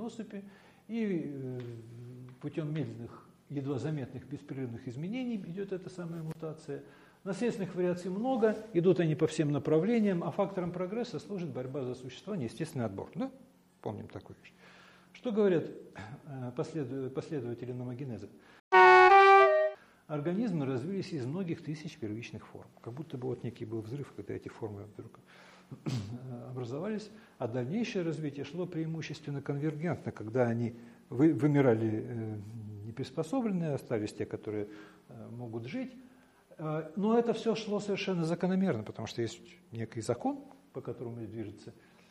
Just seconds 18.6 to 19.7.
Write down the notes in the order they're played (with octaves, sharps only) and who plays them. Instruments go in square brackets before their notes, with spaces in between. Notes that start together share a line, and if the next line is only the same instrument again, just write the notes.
[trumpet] F#4 [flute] A#5
[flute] A5
G#5
[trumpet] G4 [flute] G5
[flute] E5
D#5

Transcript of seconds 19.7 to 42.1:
организмы развились из многих тысяч первичных форм. Как будто бы вот некий был взрыв, когда эти формы вдруг образовались, а дальнейшее развитие шло преимущественно конвергентно, когда они вы, вымирали э, неприспособленные, остались те, которые э, могут жить. Э, но это все шло совершенно закономерно, потому что есть некий закон, по которому движется